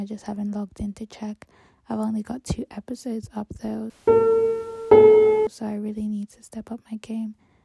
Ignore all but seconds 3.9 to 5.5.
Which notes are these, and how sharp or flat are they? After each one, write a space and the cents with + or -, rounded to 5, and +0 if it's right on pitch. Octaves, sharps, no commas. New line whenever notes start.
A4 +45
A4 -35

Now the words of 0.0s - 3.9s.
I just haven't logged in to check. I've only got two episodes up though,